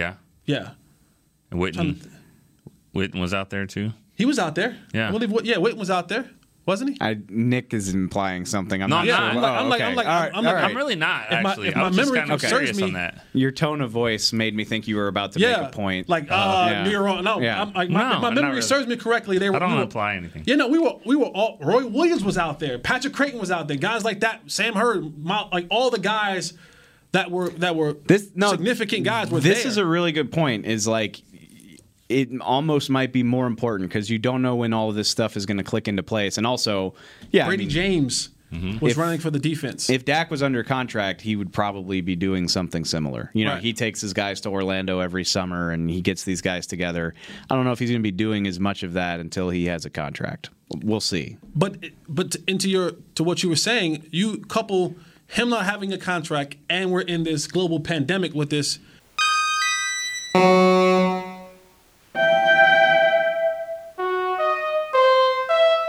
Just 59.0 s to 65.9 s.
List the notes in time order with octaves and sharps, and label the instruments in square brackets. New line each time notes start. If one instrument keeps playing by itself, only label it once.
[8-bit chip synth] D#6 G6
B6
F#3
[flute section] E5 [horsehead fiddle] G5
[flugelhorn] F#4
D#5
C5
E5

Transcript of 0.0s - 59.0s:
yeah, Yeah. and Witten. Witten was out there too. He was out there. Yeah. I believe, yeah, Witten was out there, wasn't he? I, Nick is implying something. I'm No, not I'm sure. not. what- I'm like- oh, I'm okay. like- I'm like- all right. I'm really not If my- actually. if I my just memory kind of serves curious me- on that. Your tone of voice made me think you were about to yeah. make a point. Like, uh, yeah. you're wrong. No, Yeah. I'm, like, my, No, if my memory really. serves me correctly, they were. I don't we were- imply anything. Yeah, no, we were we were all Roy Williams was out there, Patrick Crayton was out there, guys like that, Sam Hurd, my, like all the guys that were that were This no significant guys were This there. is a really good point. Is like it almost might be more important because you don't know when all of this stuff is going to click into place, and also, yeah, I Bradie mean, James mm-hmm. was If- running for the defense. If Dak was under contract, he would probably be doing something similar. You know, Right. he takes his guys to Orlando every summer and he gets these guys together. I don't know if he's going to be doing as much of that until he has a contract. We'll see. But but into your to what you were saying, you couple him not having a contract and we're in this global pandemic with this,